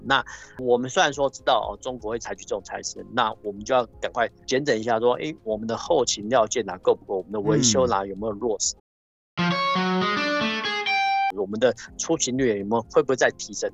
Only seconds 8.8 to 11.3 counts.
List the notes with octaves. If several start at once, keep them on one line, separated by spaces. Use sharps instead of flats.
F3
C#5
F#3
G#3
D4
A3
G#4
G5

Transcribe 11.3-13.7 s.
我们的出勤率有没有会不会再提升？